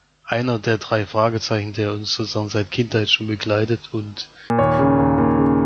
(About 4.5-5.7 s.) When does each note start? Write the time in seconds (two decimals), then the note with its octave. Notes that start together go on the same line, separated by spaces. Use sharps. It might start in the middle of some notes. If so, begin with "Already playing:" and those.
Already playing: A#2
4.59 D#2 C#5
4.79 C#3
4.99 D#2
5.18 D#2
5.38 C#3